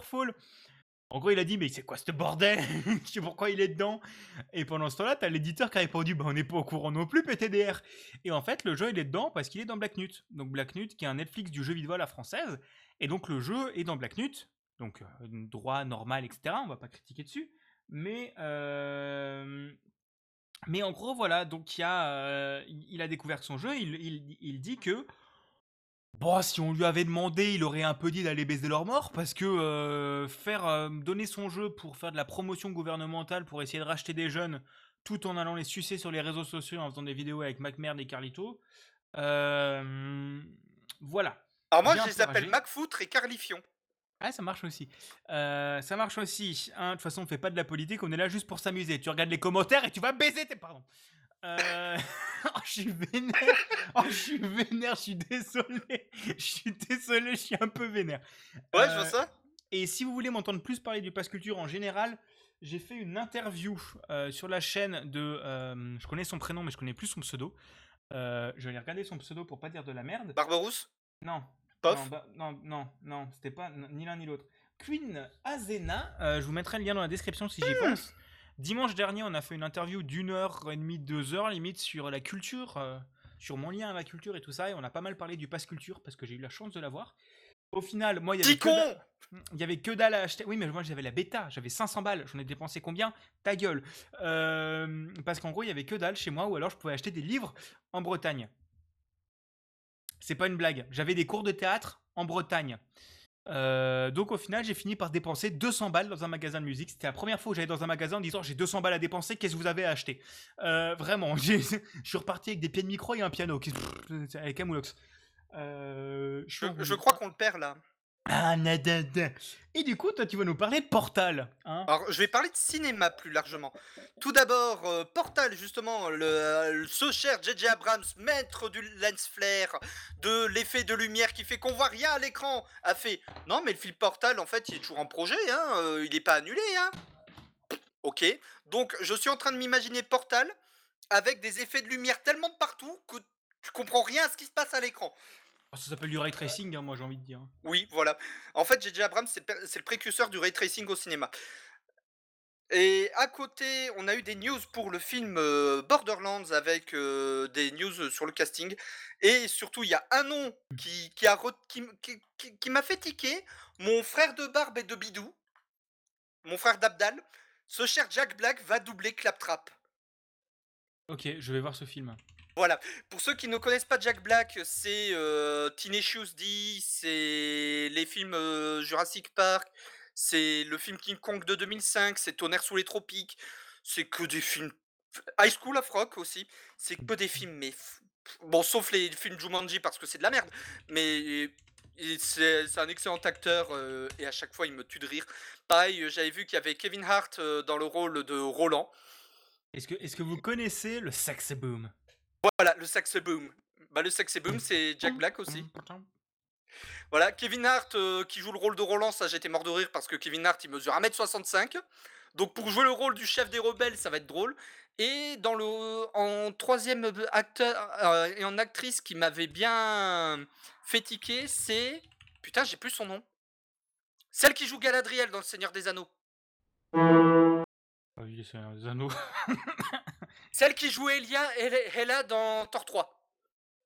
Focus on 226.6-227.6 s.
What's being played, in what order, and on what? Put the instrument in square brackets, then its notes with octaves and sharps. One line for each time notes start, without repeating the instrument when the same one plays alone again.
[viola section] E3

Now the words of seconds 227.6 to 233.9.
Ah oui, c'est un des anneaux. Celle qui joue Elia Hela dans Thor 3.